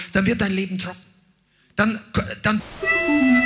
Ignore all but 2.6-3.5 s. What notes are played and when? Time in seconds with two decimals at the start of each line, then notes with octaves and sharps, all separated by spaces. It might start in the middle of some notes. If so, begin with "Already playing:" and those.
2.82 G4 E5
2.95 F4
3.08 D4
3.20 C4
3.30 B3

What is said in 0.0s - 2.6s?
dann wird dein Leben trocken. Dann, dann